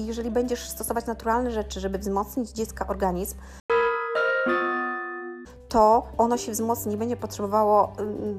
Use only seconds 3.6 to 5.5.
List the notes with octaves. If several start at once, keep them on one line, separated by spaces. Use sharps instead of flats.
A#4 B5 D#6 E6 G#6
C5 D#5 E6 F6 A#6
B3 F4 D#6 A6